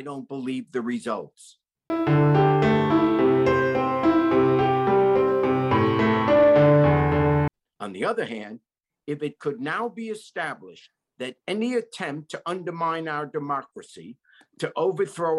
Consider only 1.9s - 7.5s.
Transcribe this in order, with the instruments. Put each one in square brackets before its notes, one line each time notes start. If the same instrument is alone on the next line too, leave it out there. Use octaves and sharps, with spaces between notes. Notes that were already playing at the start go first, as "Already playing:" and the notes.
Already playing: [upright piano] E4
D3
G4
A3
E4
C3
C5
C4
E4
C3
G4
G3
C4
C3
A2
A3
D4
D3
E2
D3